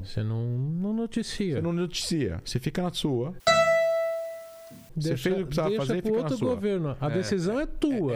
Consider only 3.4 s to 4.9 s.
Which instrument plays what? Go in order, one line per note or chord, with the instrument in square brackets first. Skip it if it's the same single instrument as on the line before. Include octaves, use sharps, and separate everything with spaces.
[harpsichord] E5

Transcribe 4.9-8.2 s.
você Deixa, fez o que precisava fazer e fica na outro sua. governo. A decisão é tua.